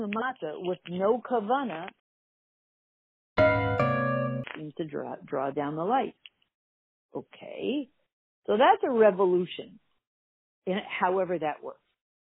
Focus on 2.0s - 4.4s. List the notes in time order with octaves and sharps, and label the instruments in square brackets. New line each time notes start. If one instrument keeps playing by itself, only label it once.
[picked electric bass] D#1 G#2 C#4 [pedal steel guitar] B4 F5 F6 [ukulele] D#5 F#5
[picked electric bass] C3 A3 B3 [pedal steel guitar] C#5 [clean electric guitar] D5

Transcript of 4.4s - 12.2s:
seems to draw, draw down the light. Okay. So that's a revolution in however that works.